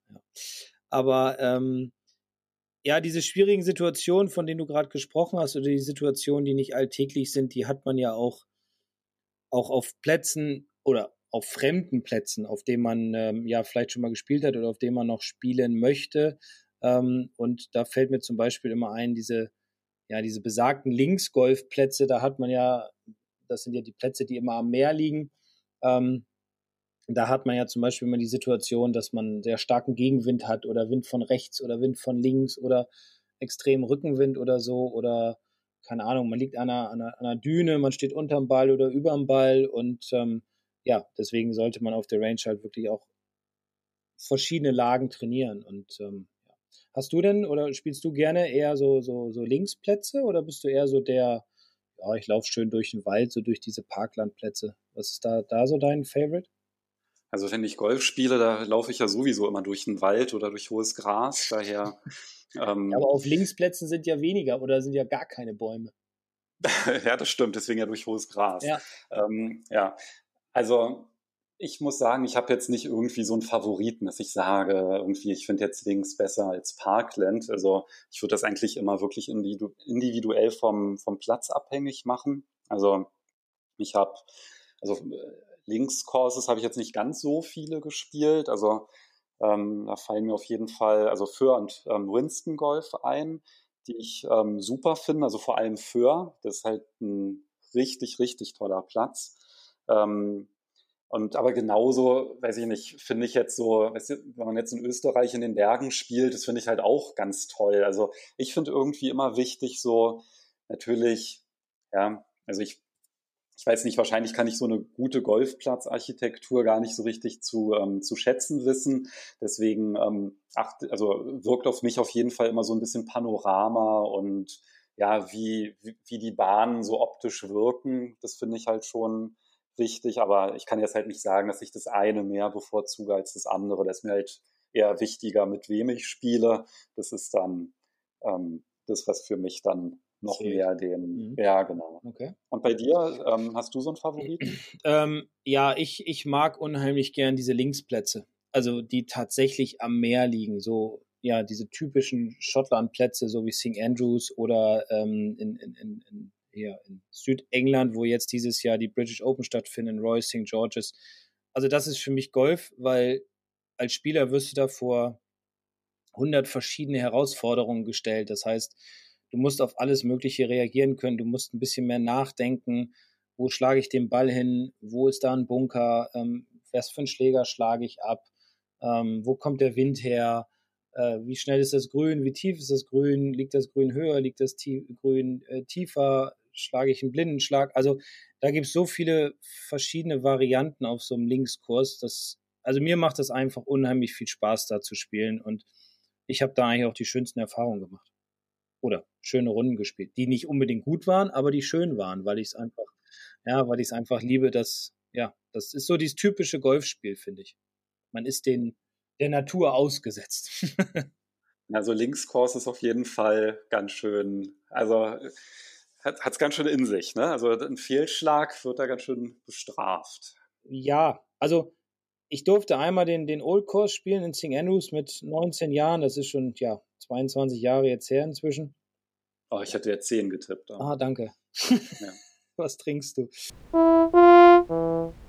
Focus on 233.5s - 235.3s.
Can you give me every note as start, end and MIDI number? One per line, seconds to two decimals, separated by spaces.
233.74 234.04 64
234.14 234.57 65
234.70 235.05 52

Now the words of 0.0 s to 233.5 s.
Ja. Aber ähm, ja, diese schwierigen Situationen, von denen du gerade gesprochen hast, oder die Situationen, die nicht alltäglich sind, die hat man ja auch, auch auf Plätzen oder auf fremden Plätzen, auf denen man ähm, ja vielleicht schon mal gespielt hat oder auf denen man noch spielen möchte. Ähm, und da fällt mir zum Beispiel immer ein, diese ja, diese besagten Linksgolfplätze, da hat man ja, das sind ja die Plätze, die immer am Meer liegen. Ähm, da hat man ja zum Beispiel immer die Situation, dass man sehr starken Gegenwind hat oder Wind von rechts oder Wind von links oder extrem Rückenwind oder so oder keine Ahnung, man liegt an einer, an einer, an einer Düne, man steht unterm Ball oder überm Ball und ähm, ja, deswegen sollte man auf der Range halt wirklich auch verschiedene Lagen trainieren und ähm, Hast du denn oder spielst du gerne eher so, so, so Linksplätze oder bist du eher so der, ja, ich laufe schön durch den Wald, so durch diese Parklandplätze? Was ist da, da so dein Favorite? Also wenn ich Golf spiele, da laufe ich ja sowieso immer durch den Wald oder durch hohes Gras. Daher. Ähm, ja, aber auf Linksplätzen sind ja weniger oder sind ja gar keine Bäume. ja, das stimmt. Deswegen ja durch hohes Gras. Ja. Ähm, ja. Also ich muss sagen, ich habe jetzt nicht irgendwie so einen Favoriten, dass ich sage, irgendwie, ich finde jetzt Links besser als Parkland. Also ich würde das eigentlich immer wirklich individuell vom, vom Platz abhängig machen. Also ich habe, also Links-Courses habe ich jetzt nicht ganz so viele gespielt. Also ähm, da fallen mir auf jeden Fall, also Föhr und ähm, Winston Golf ein, die ich ähm, super finde. Also vor allem Föhr, das ist halt ein richtig, richtig toller Platz. Ähm, und aber genauso, weiß ich nicht, finde ich jetzt so, weißt du, wenn man jetzt in Österreich in den Bergen spielt, das finde ich halt auch ganz toll. Also ich finde irgendwie immer wichtig, so natürlich, ja, also ich, ich weiß nicht, wahrscheinlich kann ich so eine gute Golfplatzarchitektur gar nicht so richtig zu, ähm, zu schätzen wissen. Deswegen ähm, acht, also wirkt auf mich auf jeden Fall immer so ein bisschen Panorama und ja, wie, wie, wie die Bahnen so optisch wirken. Das finde ich halt schon wichtig, aber ich kann jetzt halt nicht sagen, dass ich das eine mehr bevorzuge als das andere. Das ist mir halt eher wichtiger, mit wem ich spiele. Das ist dann ähm, das, was für mich dann noch Sehr. mehr den, mhm. ja, genau. Okay. Und bei dir, ähm, hast du so einen Favoriten? Ähm, ja, ich, ich mag unheimlich gern diese Linksplätze. Also, die tatsächlich am Meer liegen, so, ja, diese typischen Schottlandplätze, so wie St. Andrews oder ähm, in, in, in, eher in Südengland, wo jetzt dieses Jahr die British Open stattfinden, Roy St. George's. Also das ist für mich Golf, weil als Spieler wirst du da vor 100 verschiedene Herausforderungen gestellt. Das heißt, du musst auf alles Mögliche reagieren können. Du musst ein bisschen mehr nachdenken. Wo schlage ich den Ball hin? Wo ist da ein Bunker? Ähm, was für einen Schläger schlage ich ab? Ähm, wo kommt der Wind her? Äh, wie schnell ist das Grün? Wie tief ist das Grün? Liegt das Grün höher? Liegt das Grün äh, tiefer? Schlage ich einen Blindenschlag. Also da gibt es so viele verschiedene Varianten auf so einem Linkskurs. Dass, also mir macht das einfach unheimlich viel Spaß, da zu spielen. Und ich habe da eigentlich auch die schönsten Erfahrungen gemacht. Oder schöne Runden gespielt, die nicht unbedingt gut waren, aber die schön waren, weil ich es einfach, ja, weil ich es einfach liebe, dass, ja, das ist so dieses typische Golfspiel, finde ich. Man ist den, der Natur ausgesetzt. also Linkskurs ist auf jeden Fall ganz schön. Also hat es ganz schön in sich. Ne? Also ein Fehlschlag wird da ganz schön bestraft. Ja, also ich durfte einmal den, den Old Course spielen in St. Andrews mit 19 Jahren. Das ist schon, ja, 22 Jahre jetzt her inzwischen. Oh, ich hatte ja 10 getippt. Aber. Ah, danke. Ja. Was trinkst du?